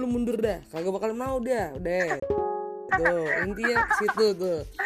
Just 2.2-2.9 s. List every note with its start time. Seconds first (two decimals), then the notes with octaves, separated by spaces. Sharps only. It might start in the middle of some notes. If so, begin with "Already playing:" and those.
2.22 C#5
2.30 G#4
2.38 F#4